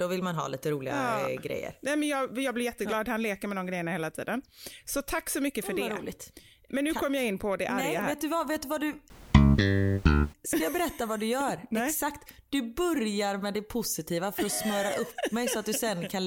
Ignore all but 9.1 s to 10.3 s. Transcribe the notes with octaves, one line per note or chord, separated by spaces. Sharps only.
C#2
G2
D2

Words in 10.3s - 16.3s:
Ska jag berätta vad du gör? Exakt. Du börjar med det positiva för att smöra upp mig så att du sen kan